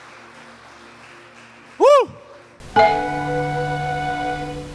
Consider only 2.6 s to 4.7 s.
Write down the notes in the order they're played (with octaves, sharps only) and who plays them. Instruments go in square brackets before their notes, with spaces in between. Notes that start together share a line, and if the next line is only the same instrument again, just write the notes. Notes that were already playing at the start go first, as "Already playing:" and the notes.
[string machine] D3 B4 [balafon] A4 E5 [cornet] F#5 [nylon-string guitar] G#5